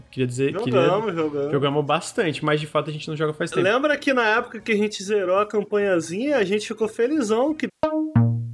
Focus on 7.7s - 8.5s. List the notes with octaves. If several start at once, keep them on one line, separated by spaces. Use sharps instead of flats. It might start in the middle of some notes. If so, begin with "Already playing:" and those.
D#4
A#2